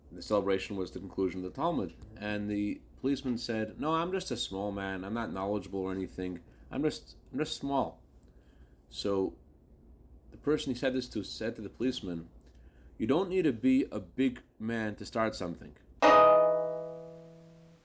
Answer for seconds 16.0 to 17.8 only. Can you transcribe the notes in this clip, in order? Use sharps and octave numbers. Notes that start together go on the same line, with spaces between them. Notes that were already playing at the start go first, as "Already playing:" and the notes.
E3 D#4 G#4 D#5